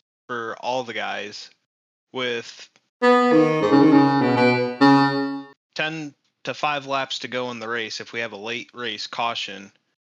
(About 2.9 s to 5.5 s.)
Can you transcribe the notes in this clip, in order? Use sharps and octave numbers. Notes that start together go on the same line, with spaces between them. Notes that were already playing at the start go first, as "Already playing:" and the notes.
B3
D#3
G#2
C#3
D#3
C#3
B2
B2
C#3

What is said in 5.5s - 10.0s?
10 to 5 laps to go in the race. If we have a late race caution,